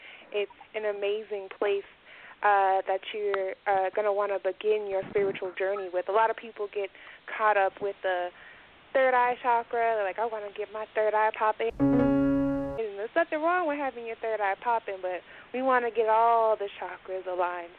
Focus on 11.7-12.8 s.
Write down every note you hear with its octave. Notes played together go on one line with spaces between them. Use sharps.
C#3 C#4
B3
C#3 C#4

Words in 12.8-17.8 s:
And there's nothing wrong with having your third eye popping, but we want to get all the chakras aligned.